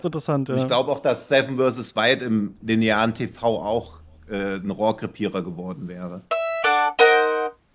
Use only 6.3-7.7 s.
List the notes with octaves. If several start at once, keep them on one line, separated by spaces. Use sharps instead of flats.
E5
D4 A4 F#5 D6
D#4 A#4 C5 F#5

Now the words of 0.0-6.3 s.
interessant, ja. Ich glaube auch, dass Seven vs. White im linearen TV auch äh, ein Rohrkrepierer geworden wäre.